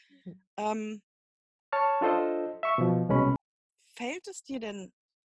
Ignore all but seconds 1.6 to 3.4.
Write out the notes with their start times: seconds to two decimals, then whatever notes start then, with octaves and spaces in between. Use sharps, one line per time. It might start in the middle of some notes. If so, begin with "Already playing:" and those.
1.72 C#5 A5 C#6 F6
2.01 D4 F4 A4 C5 D#5
2.63 E5 C#6
2.78 B2 F3
3.09 C2 B2 G#3 C#4 B5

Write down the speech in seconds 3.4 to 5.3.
fällt es dir denn